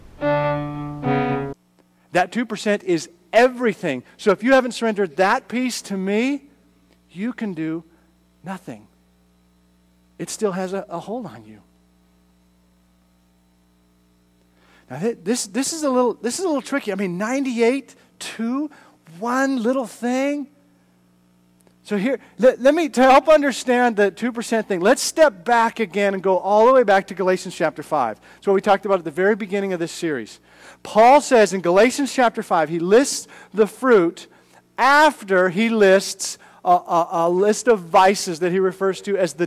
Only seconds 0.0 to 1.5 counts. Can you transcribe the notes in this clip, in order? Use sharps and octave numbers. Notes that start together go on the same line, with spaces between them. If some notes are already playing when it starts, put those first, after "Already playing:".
D3 D4
C#3 B3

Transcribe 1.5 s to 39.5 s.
That 2% is everything. So if you haven't surrendered that piece to me, you can do nothing. It still has a, a hold on you. Now this, this is a little this is a little tricky. I mean, 98 to one little thing. So here, let, let, me to help understand the 2% thing, let's step back again and go all the way back to Galatians chapter 5. It's what we talked about at the very beginning of this series. Paul says in Galatians chapter 5, he lists the fruit after he lists a, a, a list of vices that he refers to as the